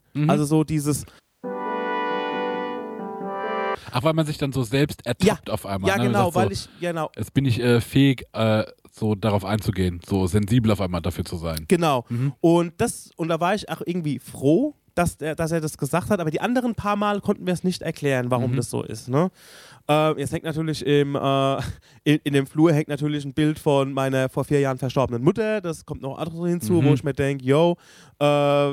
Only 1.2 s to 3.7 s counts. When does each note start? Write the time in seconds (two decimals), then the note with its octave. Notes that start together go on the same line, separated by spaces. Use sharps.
1.44 G3 B3 D4 F#4 B4
1.66 A3
1.88 A3
2.11 G3
2.32 G3 B3
2.54 G3 B3
2.76 A3
2.99 G3
3.21 G3 C4 G4 B4 D5
3.44 A3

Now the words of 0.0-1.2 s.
Mhm. Also so dieses,